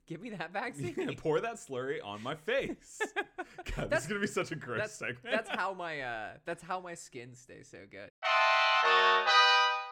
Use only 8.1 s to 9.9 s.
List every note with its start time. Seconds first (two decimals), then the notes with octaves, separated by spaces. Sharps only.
8.23 D#5 E5 F#5 G5 A5 C6
8.82 A3 F#4 A#4 C#5 D#5 A5
9.26 B4 D#5 G5 B5 D#6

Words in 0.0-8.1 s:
Give me that vaccine. pour that slurry on my face. God, this is gonna be such a gross that's segment. that's how my uh that's how my skin stays so good.